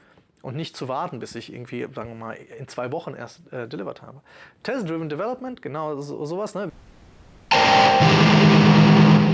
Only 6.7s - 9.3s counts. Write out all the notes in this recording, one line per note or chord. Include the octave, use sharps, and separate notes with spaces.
A#4 C5 D5 G5 A5
D#3 E3 G#3 G4 G#4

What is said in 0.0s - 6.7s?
Und nicht zu warten, bis ich irgendwie, sagen wir mal, in zwei Wochen erst äh, delivered habe. Test-Driven Development, genau so, sowas. Ne?